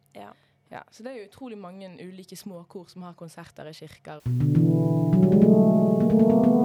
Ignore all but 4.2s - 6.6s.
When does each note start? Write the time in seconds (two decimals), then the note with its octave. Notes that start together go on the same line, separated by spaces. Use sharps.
4.26 B2
4.40 D3
4.55 E3
5.13 F#3
5.23 G3
5.32 G#3
5.42 A3
6.00 A#3
6.10 A3
6.19 A#3
6.30 B3
6.44 B3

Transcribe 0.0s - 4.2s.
ja. Ja, så det er jo utrolig mange ulike små kor som har konserter i kirker